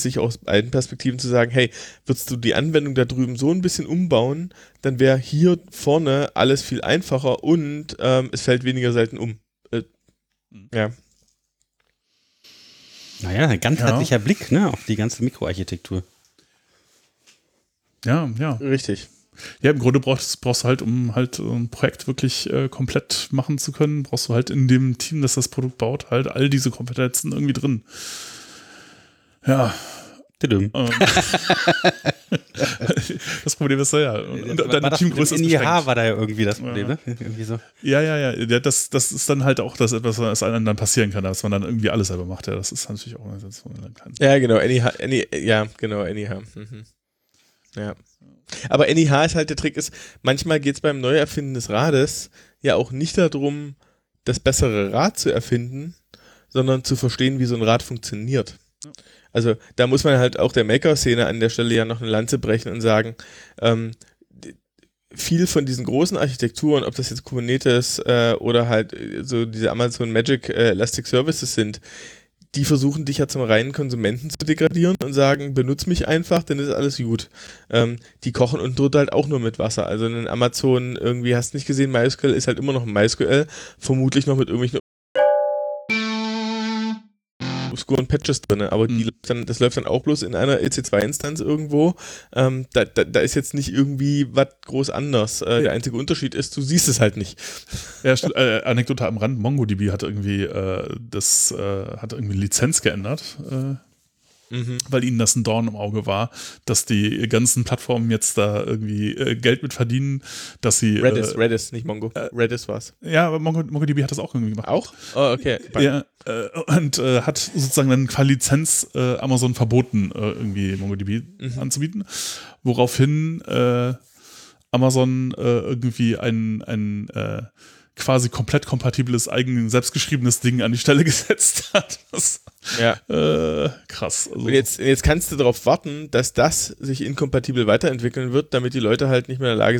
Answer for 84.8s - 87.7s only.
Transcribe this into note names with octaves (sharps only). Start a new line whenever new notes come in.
C5 D5 G#5
A3 D7
C3 F3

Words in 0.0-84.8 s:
sich aus beiden Perspektiven zu sagen, hey, würdest du die Anwendung da drüben so ein bisschen umbauen, dann wäre hier vorne alles viel einfacher und ähm, es fällt weniger selten um. Äh, ja. Naja, ein ganzheitlicher Blick ne, auf die ganze Mikroarchitektur. Ja, ja. Richtig. Ja, im Grunde brauchst, brauchst du halt, um halt so ein Projekt wirklich äh, komplett machen zu können, brauchst du halt in dem Team, das das Produkt baut, halt all diese Kompetenzen irgendwie drin. Ja. Ähm, das Problem ist ja, und, und war deine das Teamgröße in ist IH beschränkt. war da ja irgendwie das Problem, ne? Irgendwie so. Ja, ja, ja. ja das, das ist dann halt auch das etwas, was einem dann passieren kann, dass man dann irgendwie alles selber macht. Ja, das ist natürlich auch eine kann. Ja, genau, NIH, NI, ja, genau, NIH. Mhm. Ja. Aber NIH ist halt der Trick ist, manchmal geht es beim Neuerfinden des Rades ja auch nicht darum, das bessere Rad zu erfinden, sondern zu verstehen, wie so ein Rad funktioniert. Also da muss man halt auch der Maker-Szene an der Stelle ja noch eine Lanze brechen und sagen, ähm, viel von diesen großen Architekturen, ob das jetzt Kubernetes äh, oder halt äh, so diese Amazon Magic äh, Elastic Services sind, die versuchen dich ja zum reinen Konsumenten zu degradieren und sagen, benutz mich einfach, dann ist alles gut. Ähm, die kochen und drunter halt auch nur mit Wasser. Also in Amazon irgendwie hast du nicht gesehen, MySQL ist halt immer noch ein MySQL, vermutlich noch mit irgendwelchen